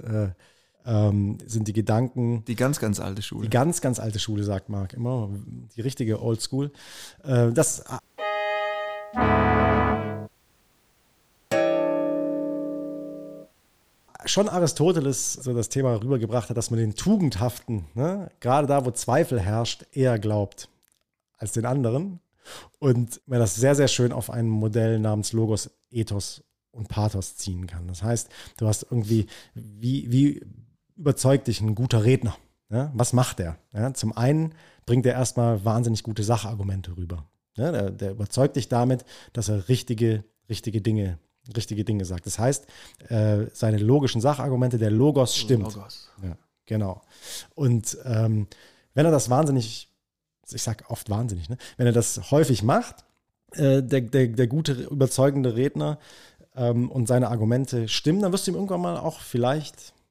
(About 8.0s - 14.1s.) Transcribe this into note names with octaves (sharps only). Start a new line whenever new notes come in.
G#4 D#5
D2 G#2 D3 B3 E4
E3 G3 D4 A4 C#5 D#5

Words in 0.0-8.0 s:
Äh, ähm, sind die Gedanken. Die ganz, ganz alte Schule. Die ganz, ganz alte Schule, sagt Marc immer. Die richtige Old School. Äh, dass